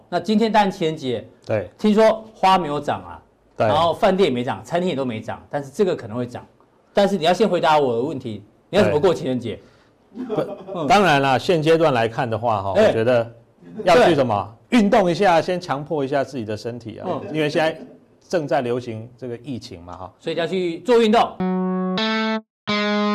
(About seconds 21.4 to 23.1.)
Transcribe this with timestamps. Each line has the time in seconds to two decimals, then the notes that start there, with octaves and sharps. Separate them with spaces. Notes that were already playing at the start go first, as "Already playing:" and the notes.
Already playing: F#3
21.97 A3
22.69 G#3